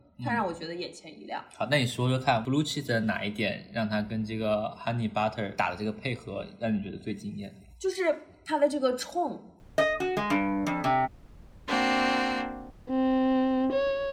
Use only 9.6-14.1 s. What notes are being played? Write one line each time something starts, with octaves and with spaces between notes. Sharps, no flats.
D#5
F#4
G#3
G2
F2
C3
A#3 C4 D4 F#4
C4
C#5